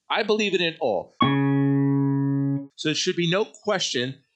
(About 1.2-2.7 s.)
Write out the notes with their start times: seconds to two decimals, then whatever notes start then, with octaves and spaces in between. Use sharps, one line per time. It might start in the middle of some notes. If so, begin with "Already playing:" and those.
1.21 C#3 C#4 C#6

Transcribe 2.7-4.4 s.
So there should be no question